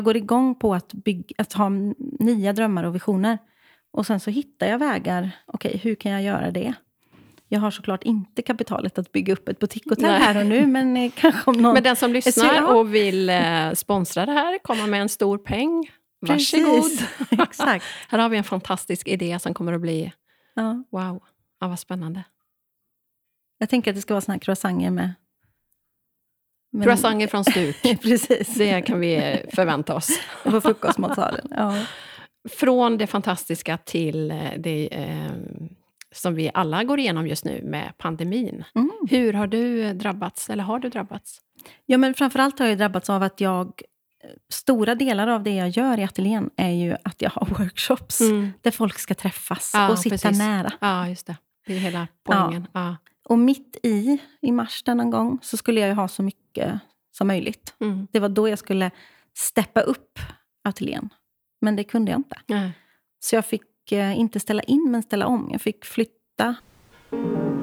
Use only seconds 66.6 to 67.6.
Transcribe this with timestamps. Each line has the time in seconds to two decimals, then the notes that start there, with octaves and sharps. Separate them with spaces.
67.12 A#3 C#4
67.24 F3 G#3
67.35 D#3 G3
67.45 C#3 F3